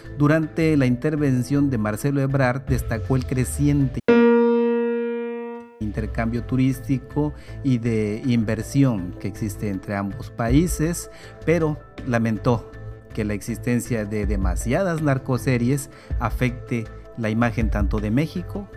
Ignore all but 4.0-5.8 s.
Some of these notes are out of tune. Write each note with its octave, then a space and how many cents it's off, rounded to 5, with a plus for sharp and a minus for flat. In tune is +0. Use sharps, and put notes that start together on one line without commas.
A#3 +15